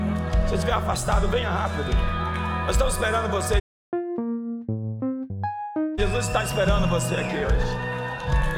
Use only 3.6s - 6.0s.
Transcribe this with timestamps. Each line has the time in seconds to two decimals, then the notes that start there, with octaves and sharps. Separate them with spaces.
3.93 F4
4.18 A#3
4.69 A2
5.02 C4
5.30 G2
5.44 G#5
5.76 D#4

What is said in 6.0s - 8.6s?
Jesus está esperando você aqui hoje.